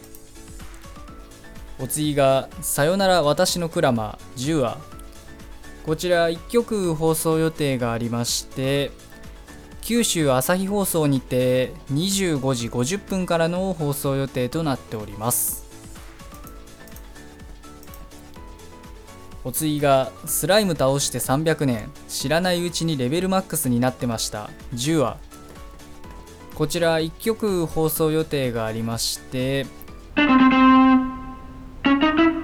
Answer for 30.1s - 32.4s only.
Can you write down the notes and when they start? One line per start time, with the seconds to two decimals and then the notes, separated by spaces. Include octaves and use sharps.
30.18 D4
30.29 C4
30.40 C4
30.52 C4
31.86 C#4
32.02 D#4
32.18 E4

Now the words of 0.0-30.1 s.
お次が「さよなら私のクラマ」10話 こちら1曲放送予定がありまして 九州朝日放送にて25時50分からの放送予定となっております。お次がスライム倒して300年知らないうちにレベルマックスになってました10話 こちら1曲放送予定がありまして